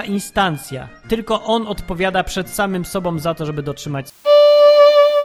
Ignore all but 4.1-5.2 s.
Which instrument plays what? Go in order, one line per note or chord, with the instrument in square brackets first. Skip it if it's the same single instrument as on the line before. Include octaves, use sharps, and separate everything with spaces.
[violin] D5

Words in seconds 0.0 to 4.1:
instancja. Tylko on odpowiada przed samym sobą za to, żeby dotrzymać